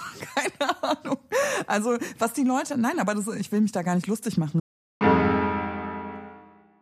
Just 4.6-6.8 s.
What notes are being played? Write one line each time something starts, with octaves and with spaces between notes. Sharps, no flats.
C2 F2 G#2